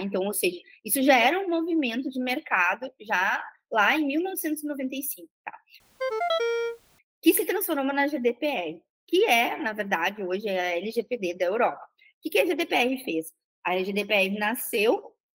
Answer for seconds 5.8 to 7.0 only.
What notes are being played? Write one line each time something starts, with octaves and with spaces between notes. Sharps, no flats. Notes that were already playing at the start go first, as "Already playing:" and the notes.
C5
A4
F5
E5
A#4